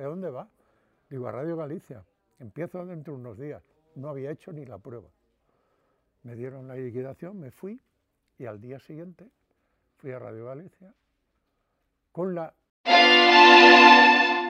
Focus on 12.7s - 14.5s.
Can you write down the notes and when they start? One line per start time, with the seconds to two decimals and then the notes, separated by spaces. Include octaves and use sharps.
12.86 B3 D4 F4 F5
13.31 A5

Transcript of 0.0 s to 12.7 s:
¿Y a dónde va? Digo, a Radio Galicia. Empiezo dentro de unos días. No había hecho ni la prueba. Me dieron la liquidación, me fui y al día siguiente fui a Radio Galicia con la